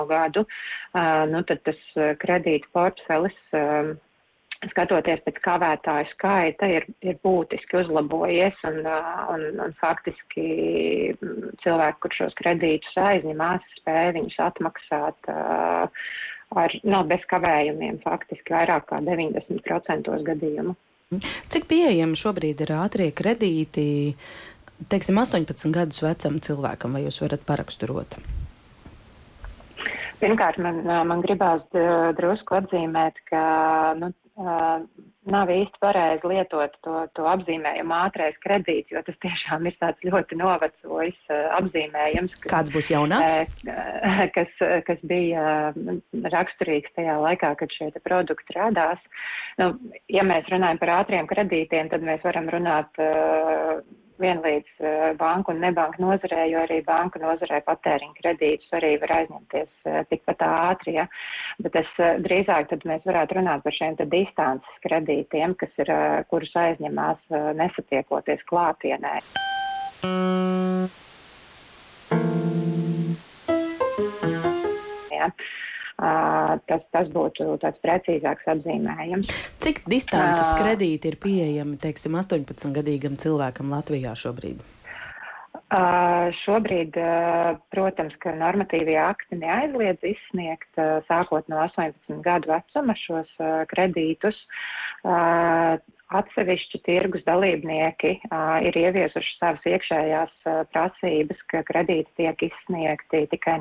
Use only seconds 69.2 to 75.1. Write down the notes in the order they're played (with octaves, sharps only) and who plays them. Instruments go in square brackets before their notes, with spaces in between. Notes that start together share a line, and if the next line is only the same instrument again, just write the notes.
[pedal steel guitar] G5
F#3
[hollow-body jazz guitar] E3 F3 A3 A#3
[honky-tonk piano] E4
C5
G#3
E3
F4
G#4